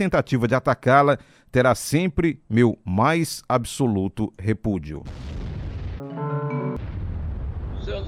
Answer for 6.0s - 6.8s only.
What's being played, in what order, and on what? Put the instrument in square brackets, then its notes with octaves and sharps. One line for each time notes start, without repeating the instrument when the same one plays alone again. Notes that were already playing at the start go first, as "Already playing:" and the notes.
Already playing: [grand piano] C#3
[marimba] E3
[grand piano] D3
[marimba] C#3
B3
[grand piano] F#3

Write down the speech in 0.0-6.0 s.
tentativa de atacá-la terá sempre meu mais absoluto repúdio.